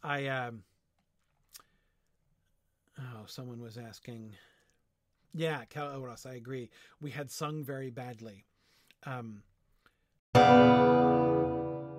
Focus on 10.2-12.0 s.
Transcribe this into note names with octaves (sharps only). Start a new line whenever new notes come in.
E2 C#3 B3 D5 F5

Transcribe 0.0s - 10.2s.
I um, oh, someone was asking. Yeah, Cal I agree. We had sung very badly. Um,